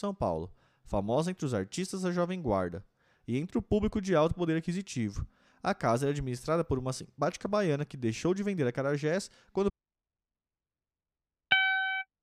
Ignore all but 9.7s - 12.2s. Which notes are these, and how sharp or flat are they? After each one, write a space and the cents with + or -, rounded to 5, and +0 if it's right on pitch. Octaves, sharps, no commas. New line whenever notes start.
G5 -45